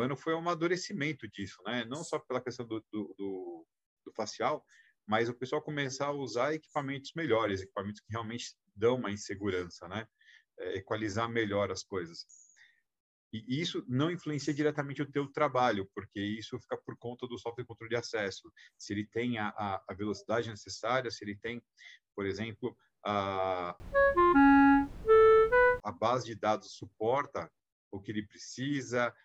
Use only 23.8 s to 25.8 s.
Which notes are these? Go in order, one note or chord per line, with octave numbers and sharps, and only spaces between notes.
C#5
F4
C#4
A4
B4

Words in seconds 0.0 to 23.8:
ano foi um amadurecimento disso, né? Não só pela questão do, do, do, do facial, mas o pessoal começar a usar equipamentos melhores, equipamentos que realmente dão uma insegurança, né? É, equalizar melhor as coisas. E isso não influencia diretamente o teu trabalho, porque isso fica por conta do software de controle de acesso. Se ele tem a, a velocidade necessária, se ele tem, por exemplo, a,